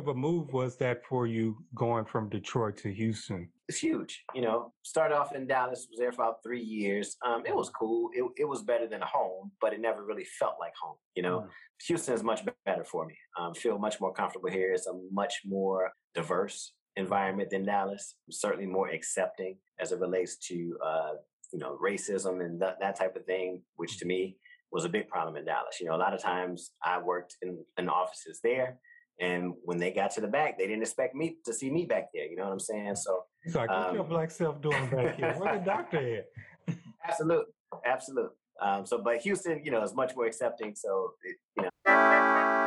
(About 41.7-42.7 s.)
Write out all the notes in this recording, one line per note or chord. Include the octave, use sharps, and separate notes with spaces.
A3 C#4 E4 G4 D5 E5
D5 E5
C#5 D#5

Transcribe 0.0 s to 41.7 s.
of a move was that for you going from Detroit to Houston? It's huge. You know, started off in Dallas, was there for about three years. Um, it was cool. It, it was better than home, but it never really felt like home. You know, mm. Houston is much better for me. Um, feel much more comfortable here. It's a much more diverse environment than Dallas. Certainly more accepting as it relates to uh, you know racism and that, that type of thing, which to me was a big problem in Dallas. You know, a lot of times I worked in, in offices there And when they got to the back, they didn't expect me to see me back there. You know what I'm saying? So it's like, um, your black self doing back here? Where the doctor at? absolutely, absolutely. Um, so, but Houston, you know, is much more accepting. So, it, you know,